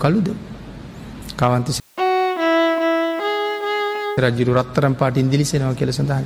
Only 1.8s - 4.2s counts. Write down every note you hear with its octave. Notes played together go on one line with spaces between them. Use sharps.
F#4
E4
E4
G#4
G#4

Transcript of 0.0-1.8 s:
කළුද. කාවන්තිස